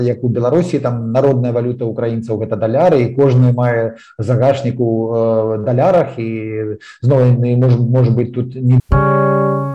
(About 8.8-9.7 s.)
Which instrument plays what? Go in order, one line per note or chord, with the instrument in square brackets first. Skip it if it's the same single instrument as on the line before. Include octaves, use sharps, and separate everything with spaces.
[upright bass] C#3 [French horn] G3 [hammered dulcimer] C#4